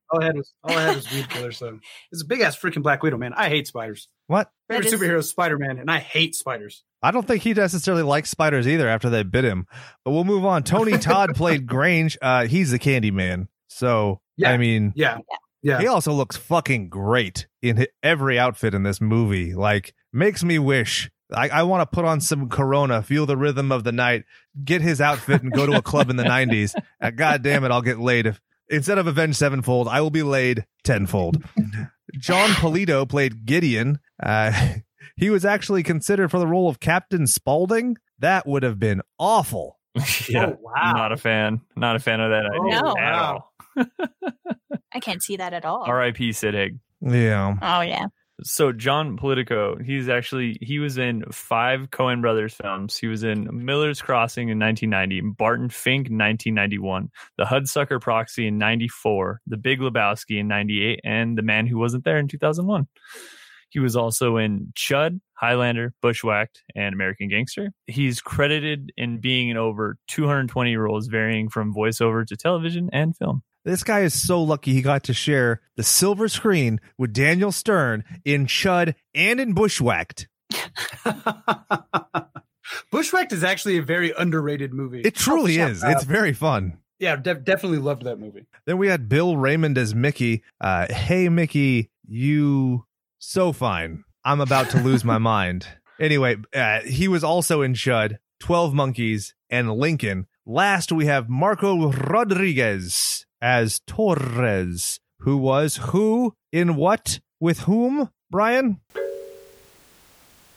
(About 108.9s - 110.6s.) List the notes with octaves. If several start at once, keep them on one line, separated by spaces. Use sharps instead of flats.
G4 A4 A#4 C#5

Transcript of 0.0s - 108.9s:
All I had was all I had was weed killer. So it's a big ass freaking black widow, man. I hate spiders. what? Favorite That is- superhero is Spider Man, and I hate spiders. I don't think he necessarily likes spiders either after they bit him. But we'll move on. Tony Todd played Grange. Uh, he's the candy man. So, Yeah. I mean, Yeah, yeah. he also looks fucking great in hi- every outfit in this movie. Like, makes me wish. I, I want to put on some Corona, feel the rhythm of the night, get his outfit, and go to a club in the '90s. And God damn it, I'll get laid. If instead of Avenged Sevenfold, I will be laid tenfold. Jon Polito played Gideon. Uh, he was actually considered for the role of Captain Spaulding. That would have been awful. yeah. Oh, wow. Not a fan. Not a fan of that idea No. at all. I can't see that at all. R.I.P. Sid Haig. Yeah. Oh yeah. So Jon Polito, he's actually he was in five Coen Brothers films. He was in Miller's Crossing in 1990, Barton Fink 1991, The Hudsucker Proxy in 94, The Big Lebowski in 98, and The Man Who Wasn't There in 2001. He was also in Chud, Highlander, Bushwhacked, and American Gangster. He's credited in being in over 220 roles, varying from voiceover to television and film. This guy is so lucky he got to share the silver screen with Daniel Stern in Chud and in Bushwhacked. Bushwhacked is actually a very underrated movie. It truly shut is. up. It's very fun. yeah, def- definitely loved that movie. Then we had Bill Raymond as Mickey. Uh, hey, Mickey, you so fine. I'm about to lose my mind. Anyway, uh, he was also in Chud, 12 Monkeys, and Lincoln. Last, we have Marco Rodriguez as Torres, who was who in what with whom, Brian?